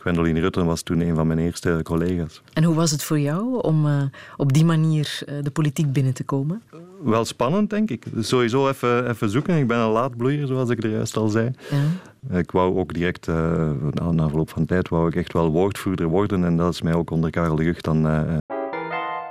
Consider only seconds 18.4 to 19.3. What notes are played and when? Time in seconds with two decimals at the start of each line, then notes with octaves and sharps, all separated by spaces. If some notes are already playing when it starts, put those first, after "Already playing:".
18.50 C#4 E4 G4 G#4
18.73 E3 A#4 B4 A6 C7
18.91 D#5 F5 F#5 A5 C6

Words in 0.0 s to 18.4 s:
Gwendoline Rutten was toen een van mijn eerste collega's. En hoe was het voor jou om eh, op die manier eh, de politiek binnen te komen? Wel spannend, denk ik. Dus sowieso even, even zoeken. Ik ben een laatbloeier, zoals ik er juist al zei. Ja. Ik wou ook direct, eh, na, na verloop van tijd, wou ik echt wel woordvoerder worden. En dat is mij ook onder Karel de Gucht dan